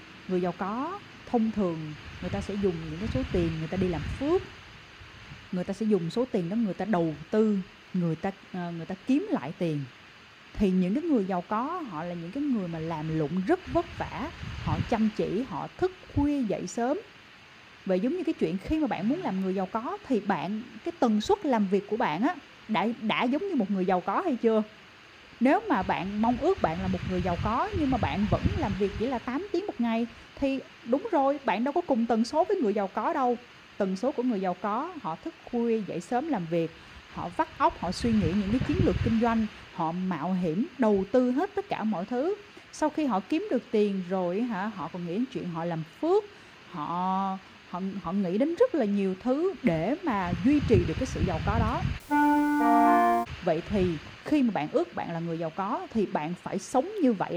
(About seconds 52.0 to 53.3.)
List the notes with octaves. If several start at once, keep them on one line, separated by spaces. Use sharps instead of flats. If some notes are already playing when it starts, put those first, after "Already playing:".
D4
D4
A#3
F4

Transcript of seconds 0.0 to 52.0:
Người giàu có thông thường người ta sẽ dùng những cái số tiền người ta đi làm phước người ta sẽ dùng số tiền đó người ta đầu tư người ta ờ, người ta kiếm lại tiền thì những cái người giàu có, họ là những cái người mà làm lụng rất vất vả. Họ chăm chỉ, họ thức khuya dậy sớm. Vậy giống như cái chuyện khi mà bạn muốn làm người giàu có thì bạn, cái tần suất làm việc của bạn á, đã đã giống như một người giàu có hay chưa? Nếu mà bạn mong ước bạn là một người giàu có nhưng mà bạn vẫn làm việc chỉ là 8 tiếng một ngày thì đúng rồi, bạn đâu có cùng tần số với người giàu có đâu. Tần số của người giàu có, họ thức khuya dậy sớm làm việc họ vắt óc, họ suy nghĩ những cái chiến lược kinh doanh, họ mạo hiểm, đầu tư hết tất cả mọi thứ. Sau khi họ kiếm được tiền rồi hả, họ còn nghĩ đến chuyện họ làm phước. Họ họ họ nghĩ đến rất là nhiều thứ để mà duy trì được cái sự giàu có đó.